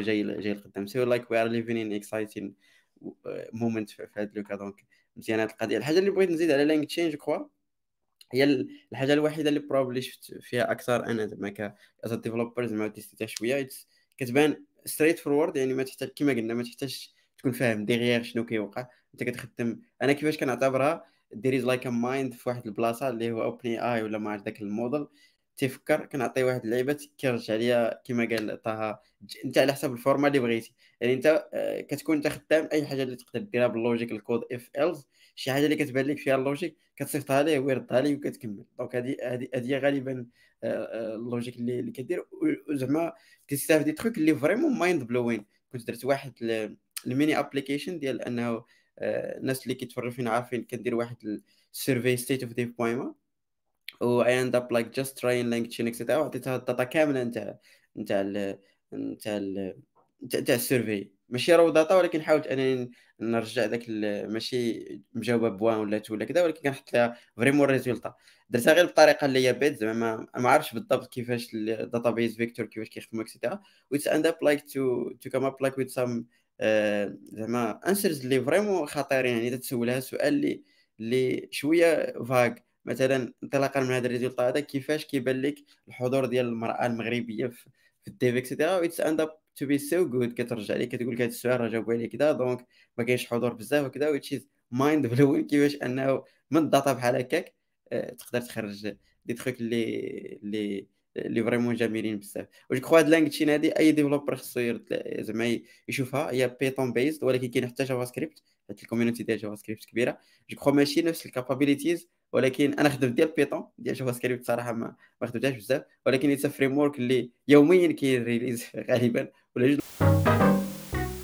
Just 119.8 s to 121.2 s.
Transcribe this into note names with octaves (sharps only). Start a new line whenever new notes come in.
G2 D#3 C#4
G#1 A#3 G4 G#4 B4 D#5
D#3 G3 B3 D4 C5 C#5
C2 F#4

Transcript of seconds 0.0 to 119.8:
جاي جاي لقدام. c'est like we are living an exciting moment في هذا le cas. donc مزيان هاد القضية. الحاجة اللي بغيت نزيد على LangChain je crois. هي الحاجة الوحيدة اللي probably شفت فيها أكثر أنا زعما ك as developer زعما تيستيتها شوية. كتبان straightforward يعني ما تحتاج كما قلنا ما تحتاجش تكون فاهم derrière شنو كيوقع. أنت كتخدم أنا كيفاش كنعتبرها there is like a mind في واحد البلاصة اللي هو OpenAI ولا ما عرفت داك الموديل. تيفكر كنعطي واحد اللعيبة كيرجع ليا كما قال طه. انت على حسب ال format اللي بغيتي. يعني انت آه، كتكون انت خدام أي حاجة اللي تقدر ديرها بال logique ال code if else شي حاجة اللي كتبان لك فيها ال logique كتصيفطها ليه ويردها ليه وكتكمل. donc هذه هذه غالبا آه، آه، ال logique اللي اللي كدير. زعما كتستافد des trucs اللي vraiment mind-blowing كنت درت واحد ال mini application ديال أنه الناس اللي كيتفرجوا فينا عارفين كندير واحد ال survey State of Dev .ma و I end up like just trying LinkedIn etc وعطيتها ال data كاملة. نتاع نتاع نتاع نتاع ال survey. ماشي raw data ولكن حاولت أنني نرجع داك ماشي مجاوبة ب one ولا two ولا كذا ولكن كنحط لها vraiment résultat درتها غير بالطريقة اللي هي بيت زعما ما عرفتش بالضبط كيفاش ال database vector كيفاش كيخدموا et cetera و end up like to to come up like with some زعما answers اللي vraiment خطيرين. يعني تسولها سؤال اللي اللي شوية vague مثلا انطلاقا من هذا ال résultat هذا كيفاش كيبان لك الحضور ديال المرأة المغربية في, في ال dev et cetera و it's end up to be so good كترجع لك كتقول لك هذا السؤال راه جاوبوا عليه كذا donc ما كاينش حضور بزاف وكذا which is mind-blowing كيفاش أنه من ال data بحال هكاك آه، تقدر تخرج دي تخيك اللي اللي اللي vraiment جميلين بزاف. و جو هاد LangChain هادي أي developer خصو زعما يشوفها هي Python based ولكن كاين حتى JavaScript حيت ال community ديال JavaScript كبيره جو ماشي نفس ال capabilities ولكن أنا خدمت ديال Python ديال JavaScript صراحة ما ما خدمتهاش بزاف. ولكن it's framework اللي يوميا كاين release غالبا ولا جوج